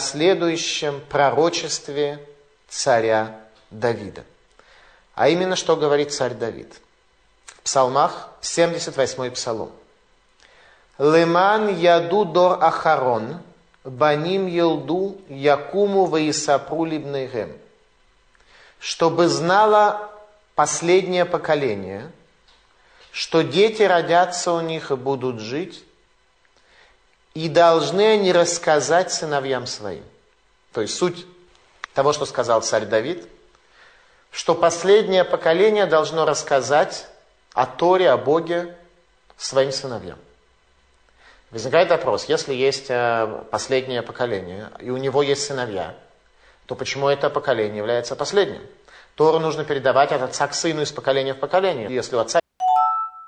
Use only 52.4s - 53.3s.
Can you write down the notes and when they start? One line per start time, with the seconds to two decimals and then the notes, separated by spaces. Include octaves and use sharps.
52.60 F#5
52.68 A5
52.76 E6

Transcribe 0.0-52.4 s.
следующем пророчестве царя Давида. А именно, что говорит царь Давид. В псалмах 78-й псалом. Леман яду дор ахарон, баним елду якуму ваисапру либнейгем. Чтобы знало последнее поколение, что дети родятся у них и будут жить, и должны они рассказать сыновьям своим. То есть суть того, что сказал царь Давид– что последнее поколение должно рассказать о Торе, о Боге своим сыновьям. Возникает вопрос, если есть э, последнее поколение, и у него есть сыновья, то почему это поколение является последним? Тору нужно передавать от отца к сыну из поколения в поколение. Если у отца